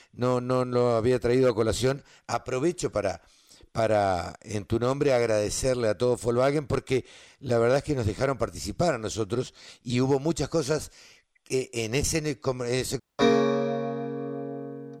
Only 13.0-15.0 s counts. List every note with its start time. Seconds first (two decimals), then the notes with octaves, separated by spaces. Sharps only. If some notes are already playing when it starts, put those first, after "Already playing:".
13.19 C#3 A#3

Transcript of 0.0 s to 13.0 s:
no, no lo había traído a colación, aprovecho para para en tu nombre agradecerle a todo Volkswagen porque la verdad es que nos dejaron participar a nosotros y hubo muchas cosas en ese, ese